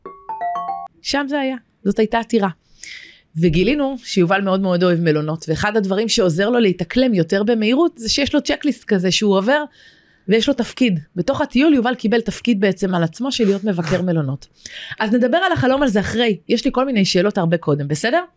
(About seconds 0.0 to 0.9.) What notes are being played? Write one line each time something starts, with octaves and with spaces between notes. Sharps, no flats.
G4
A5
F5
C#6
G5